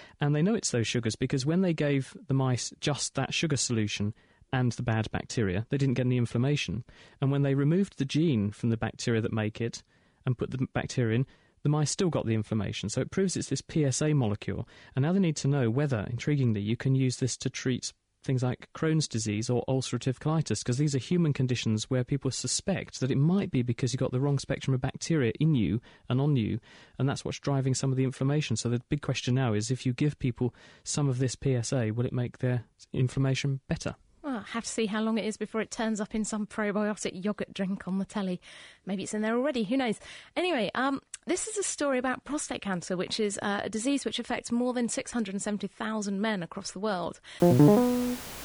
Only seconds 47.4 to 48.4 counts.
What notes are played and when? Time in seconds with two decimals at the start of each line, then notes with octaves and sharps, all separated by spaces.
47.42 F3
47.51 B2
47.59 D3
47.68 G#3
47.77 B3